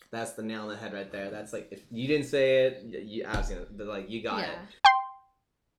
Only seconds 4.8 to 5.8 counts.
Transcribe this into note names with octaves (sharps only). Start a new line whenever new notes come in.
G5 C6